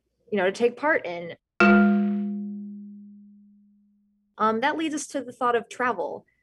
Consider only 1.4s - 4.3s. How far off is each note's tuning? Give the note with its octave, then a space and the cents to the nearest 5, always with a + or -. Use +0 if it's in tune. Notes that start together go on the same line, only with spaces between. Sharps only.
G#3 -25 F4 +35 B4 -10